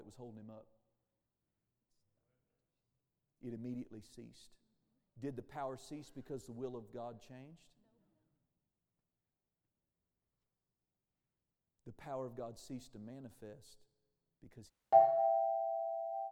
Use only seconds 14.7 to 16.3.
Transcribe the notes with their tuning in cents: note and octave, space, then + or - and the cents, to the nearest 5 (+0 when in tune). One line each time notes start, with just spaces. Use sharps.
E5 +20 G5 -5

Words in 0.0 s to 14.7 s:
was holding him up? It immediately ceased. Did the power cease because the will of God changed? The power of God ceased to manifest because